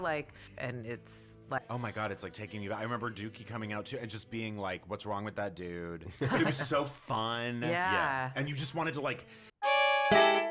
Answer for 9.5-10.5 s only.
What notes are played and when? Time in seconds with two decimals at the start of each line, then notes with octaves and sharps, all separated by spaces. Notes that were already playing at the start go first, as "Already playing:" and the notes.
9.63 C#5 D5 G#5
10.12 G#3 E4 G4 A4 E5 A#6